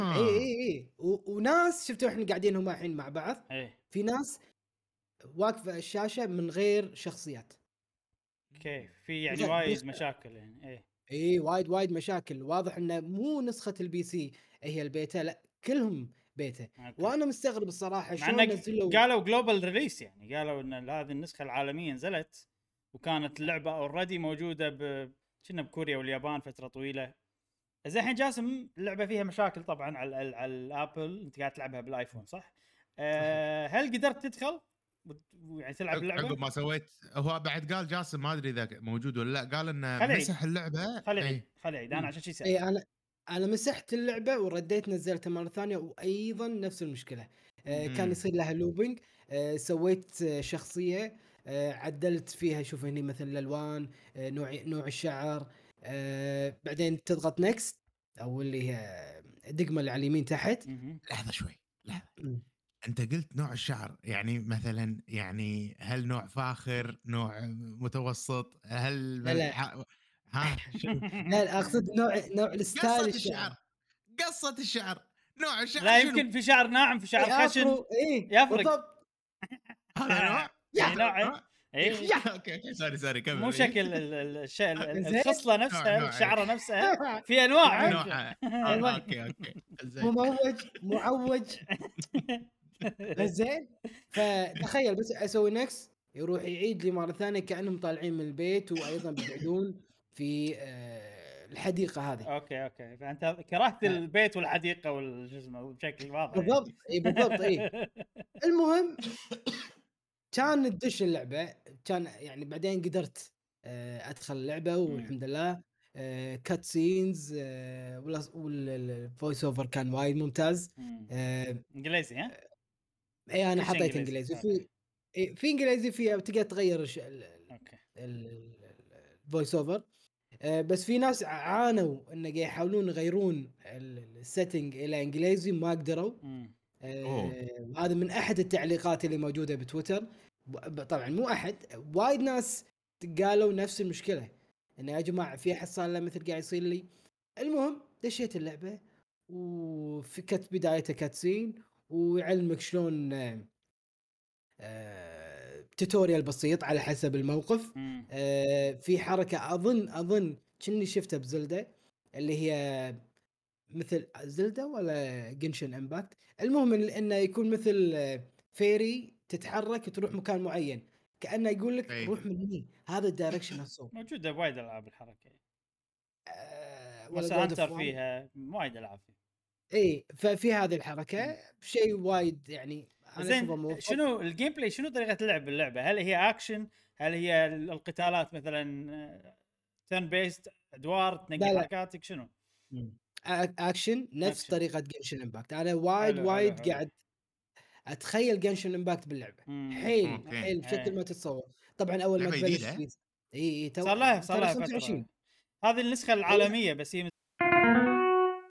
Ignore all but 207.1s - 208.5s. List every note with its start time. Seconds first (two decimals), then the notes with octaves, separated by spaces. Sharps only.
207.41 F4
207.52 F4
207.64 A#3
207.75 B3
207.86 F#4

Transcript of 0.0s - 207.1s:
اي اي اي وناس شفتوا إحنا قاعدين هم الحين مع بعض؟ اي في ناس واقفة الشاشة من غير شخصيات. أوكي في يعني وايد مشاكل يعني اي اي وايد وايد مشاكل. واضح إنه مو نسخة ال PC. هي البيتا لا كلهم بيتا. أوكي. وأنا مستغرب الصراحة شلون نزلوا قالوا global release يعني قالوا إن هذه النسخة العالمية نزلت وكانت اللعبة already موجودة ب كنا بكوريا واليابان فترة طويلة. زين الحين جاسم اللعبة فيها مشاكل طبعا على على, على ال Apple. أنت قاعد تلعبها بال iPhone صح؟ أه هل قدرت تدخل ويعني تلعب اللعبة؟ عقب ما سويت هو بعد قال جاسم ما أدري إذا موجود ولا لا. قال إنه. مسح اللعبة. خلي. عيد خلي عيد أنا عشان شي اي أنا أنا مسحت اللعبة ورديت نزلتها مرة ثانية وأيضا نفس المشكلة. آه. كان يصير لها looping آه سويت شخصية عدلت فيها شوف هني مثلا الألوان آه نوع نوع الشعر آه بعدين تضغط next أو اللي هي الدقمه اللي على اليمين تحت. لحظة شوي لحظة. أنت قلت نوع الشعر يعني مثلا يعني هل نوع فاخر نوع متوسط هل لا، لا. ح- ها؟ لا لا أقصد نوع نوع ال style قصة الشعر قصة الشعر نوع الشعر لا؟ يمكن في شعر ناعم في شعر خشن اي يفرق. بالضبط هذا نوع يعني اي okay okay sorry sorry كمل. مو شكل ال- ال- الش- ال- زين. الخصله نفسها. الشعره نفسها. في أنواع. نوع آه، أوكي أوكي. زين. مموج معوج. زين. فتخيل بس أسوي نكس يروح يعيد لي مرة ثانية كأنهم طالعين من البيت وأيضا بيقعدون في آه، الحديقة هذه. okay okay. فأنت كرهت البيت والحديقة والشو اسمه بشكل واضح. بالضبط اي بالضبط اي المهم كان تدش اللعبة كان يعني بعدين قدرت آه، أدخل اللعبة والحمد لله. cutscenes وال voice over كان وايد ممتاز. مم. آه، إنجليزي ها؟ اي أنا حطيت. إنجليزي. في إيه، في إنجليزي فيها تقدر تغير okay. ال voice over آه، بس في ناس عانوا انه يحاولون يغيرون ال setting إلى إنجليزي ما قدروا. آه، وهذا من أحد التعليقات اللي موجودة بتويتر. طبعا مو أحد وايد ناس قالوا نفس المشكلة انه يا جماعة في أحد صار له مثل قاعد يصير لي. المهم دشيت اللعبة وفي cut بدايتها cutscene ويعلمك شلون آه، tutorial بسيط على حسب الموقف. آه، في حركة اظن أظن كني شفتها ب Zelda اللي هي مثل Zelda ولا Genshin Impact المهم إنه يكون مثل آه، fairy تتحرك تروح مكان معين كأنه يقول لك أي. روح من هني هذا ال direction الصوت موجودة بوايد ألعاب الحركة آه، بس hunter. فيها وايد ألعاب فيها اي ففي هذه الحركة شيء وايد يعني زين. شنو ال gameplay شنو طريقة اللعب باللعبه؟ هل هي اكشن؟ هل هي القتالات مثلا turn based أدوار تنقي. حركاتك شنو؟ أ- اكشن نفس أكشن. طريقة Genshin Impact أنا وايد حلو، وايد حلو، حلو. قاعد أتخيل Genshin Impact باللعبة مم. حيل okay. حيل بشكل إيه. ما تتصور طبعا أول ما تبلش؟ فيه- إي إي تو صار لها صار لها 25 فتره هذه النسخة العالمية بس هي من